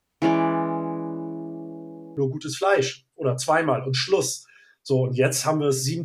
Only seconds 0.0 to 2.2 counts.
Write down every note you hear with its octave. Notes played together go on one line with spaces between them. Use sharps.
E3 G#3 C#4 D5